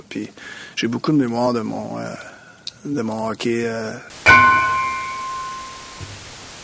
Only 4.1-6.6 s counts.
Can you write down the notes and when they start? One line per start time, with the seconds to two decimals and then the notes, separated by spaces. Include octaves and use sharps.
4.26 C6 F#6 C#7 D7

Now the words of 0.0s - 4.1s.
Puis j'ai beaucoup de mémoire de mon, euh, de mon hockey euh,